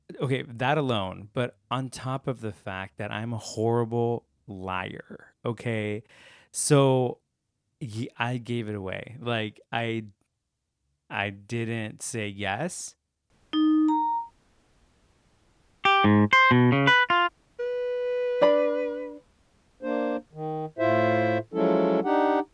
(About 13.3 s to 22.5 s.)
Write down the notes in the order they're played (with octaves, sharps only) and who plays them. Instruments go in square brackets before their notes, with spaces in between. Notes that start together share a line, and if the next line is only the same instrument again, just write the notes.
[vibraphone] D#4
A#5
[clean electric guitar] G4
G#2
C5
B2
C#3
B4
F4
[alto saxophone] B4
[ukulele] D4 D5 B5
[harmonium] A#3 D4 C5
D#3
A2 E4 F4 C5 E5
F3 F#3 G#3 C#4 E4 A4
D4 D#4 G4 F#5